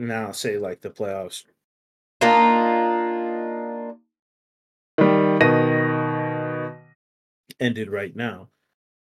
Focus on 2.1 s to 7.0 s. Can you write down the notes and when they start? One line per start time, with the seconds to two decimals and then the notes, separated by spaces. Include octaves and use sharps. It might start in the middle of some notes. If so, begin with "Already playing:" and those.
2.21 A#3 D4 D#4 F4
4.98 D#3 G3
5.41 B2 D#3 A#6 D#7